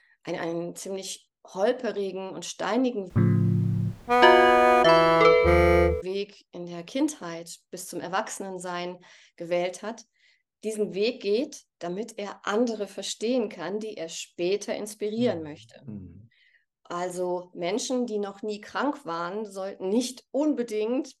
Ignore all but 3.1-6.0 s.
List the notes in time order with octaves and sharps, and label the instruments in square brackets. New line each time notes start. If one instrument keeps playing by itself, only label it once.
[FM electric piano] A2 C#3 F3
[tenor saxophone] B3
[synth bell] F4 F#4 D#5 [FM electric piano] F5
[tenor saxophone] E3 [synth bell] E5 B5
[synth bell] A4 B4
[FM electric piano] D#2 [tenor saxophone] F3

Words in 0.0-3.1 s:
ein, einen ziemlich holperigen und steinigen